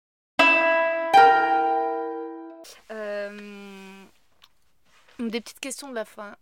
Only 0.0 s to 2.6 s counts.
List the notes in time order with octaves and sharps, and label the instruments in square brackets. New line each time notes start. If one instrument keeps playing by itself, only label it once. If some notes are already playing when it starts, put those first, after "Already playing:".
[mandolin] E4
[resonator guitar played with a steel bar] A#4 G5